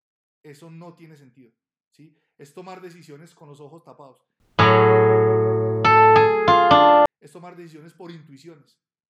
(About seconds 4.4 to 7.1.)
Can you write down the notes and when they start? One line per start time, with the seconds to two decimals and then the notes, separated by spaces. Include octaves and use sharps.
4.59 A2 F#3 G#4
5.85 A4
6.16 G#4
6.48 F4
6.71 D4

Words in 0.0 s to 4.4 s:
Eso no tiene sentido. ¿sí? Es tomar decisiones con los ojos tapados,